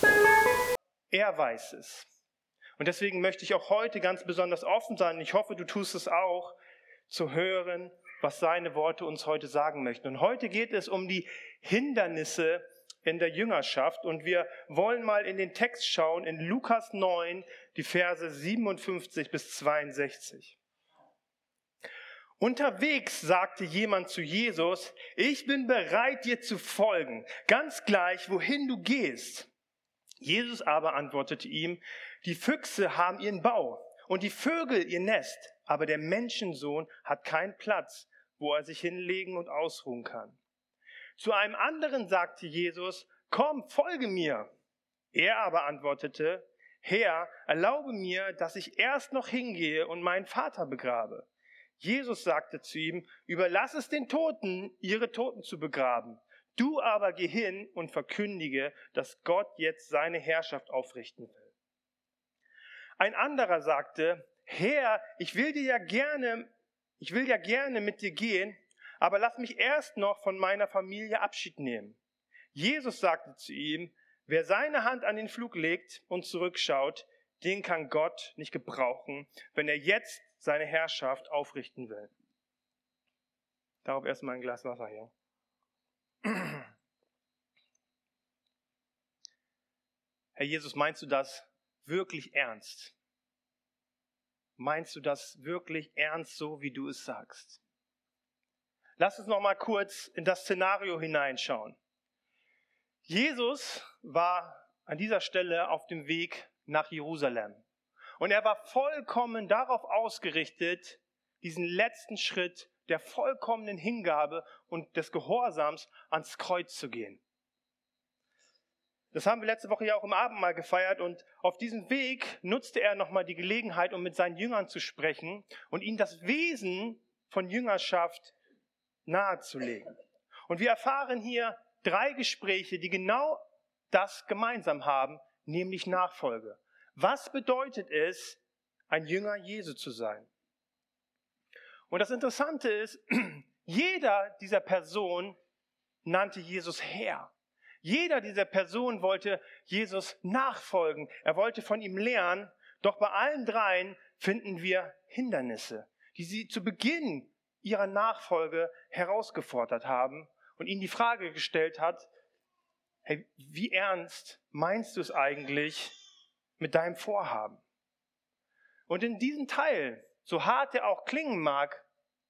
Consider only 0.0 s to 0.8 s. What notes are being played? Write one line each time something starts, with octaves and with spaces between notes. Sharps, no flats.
G#4
A4
B4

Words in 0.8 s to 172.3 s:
er weiß es. Und deswegen möchte ich auch heute ganz besonders offen sein. Ich hoffe, du tust es auch, zu hören, was seine Worte uns heute sagen möchten. Und heute geht es um die Hindernisse in der Jüngerschaft. Und wir wollen mal in den Text schauen, in Lukas 9, die Verse 57 bis 62. Unterwegs sagte jemand zu Jesus, ich bin bereit, dir zu folgen, ganz gleich, wohin du gehst. Jesus aber antwortete ihm, die Füchse haben ihren Bau und die Vögel ihr Nest, aber der Menschensohn hat keinen Platz, wo er sich hinlegen und ausruhen kann. Zu einem anderen sagte Jesus, komm, folge mir. Er aber antwortete, Herr, erlaube mir, dass ich erst noch hingehe und meinen Vater begrabe. Jesus sagte zu ihm, überlass es den Toten, ihre Toten zu begraben. Du aber geh hin und verkündige, dass Gott jetzt seine Herrschaft aufrichten will. Ein anderer sagte, Herr, ich will dir ja gerne, ich will ja gerne mit dir gehen, aber lass mich erst noch von meiner Familie Abschied nehmen. Jesus sagte zu ihm, wer seine Hand an den Flug legt und zurückschaut, den kann Gott nicht gebrauchen, wenn er jetzt seine Herrschaft aufrichten will. Darauf erstmal ein Glas Wasser hier. Herr Jesus, meinst du das wirklich ernst? Meinst du das wirklich ernst, so wie du es sagst? Lass uns noch mal kurz in das Szenario hineinschauen. Jesus war an dieser Stelle auf dem Weg nach Jerusalem. Und er war vollkommen darauf ausgerichtet, diesen letzten Schritt der vollkommenen Hingabe und des Gehorsams ans Kreuz zu gehen. Das haben wir letzte Woche ja auch im Abendmahl gefeiert und auf diesem Weg nutzte er nochmal die Gelegenheit, um mit seinen Jüngern zu sprechen und ihnen das Wesen von Jüngerschaft nahezulegen. Und wir erfahren hier drei Gespräche, die genau das gemeinsam haben, nämlich Nachfolge. Was bedeutet es, ein Jünger Jesu zu sein? Und das Interessante ist, jeder dieser Personen nannte Jesus Herr. Jeder dieser Personen wollte Jesus nachfolgen. Er wollte von ihm lernen. Doch bei allen dreien finden wir Hindernisse, die sie zu Beginn ihrer Nachfolge herausgefordert haben und ihnen die Frage gestellt hat, hey, wie ernst meinst du es eigentlich mit deinem Vorhaben? Und in diesem Teil, so hart er auch klingen mag,